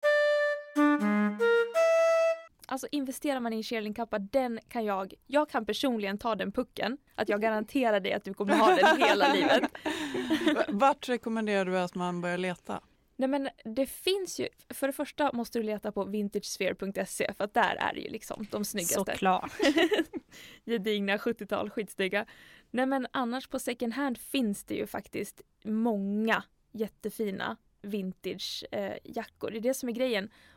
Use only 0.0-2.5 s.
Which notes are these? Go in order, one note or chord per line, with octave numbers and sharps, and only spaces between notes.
D5
D4
G#3
A#4
E5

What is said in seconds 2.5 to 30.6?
Alltså investerar man i en shearling-kappa, den kan jag, jag kan personligen ta den pucken. Att jag garanterar dig att du kommer ha den hela livet. Vart rekommenderar du att man börjar leta? Nej men det finns ju, för det första måste du leta på vintagesphere.se för att där är det ju liksom de snyggaste. Såklart. gedigna 70-tal, skitsnygga. Nej men annars på second hand finns det ju faktiskt många jättefina vintage-jackor. det är det som är grejen.